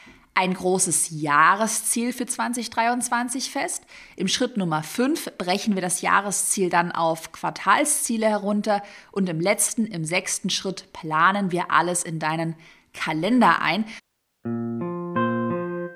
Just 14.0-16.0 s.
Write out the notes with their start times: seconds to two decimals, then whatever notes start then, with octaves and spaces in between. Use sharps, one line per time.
14.45 A#2
14.81 F3
15.16 A#2 C5
15.50 F3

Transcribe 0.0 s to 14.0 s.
ein großes Jahresziel für 2023 fest. Im Schritt Nummer fünf brechen wir das Jahresziel dann auf Quartalsziele herunter und im letzten, im sechsten Schritt planen wir alles in deinen Kalender ein.